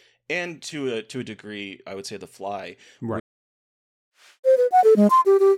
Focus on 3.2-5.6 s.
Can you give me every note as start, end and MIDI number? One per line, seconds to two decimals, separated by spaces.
4.45 4.55 72
4.57 4.67 71
4.72 4.82 78
4.84 4.94 69
4.96 5.07 56
5.10 5.21 84
5.26 5.37 67
5.40 5.52 67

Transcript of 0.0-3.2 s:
and to a to a degree i would say the fly Right.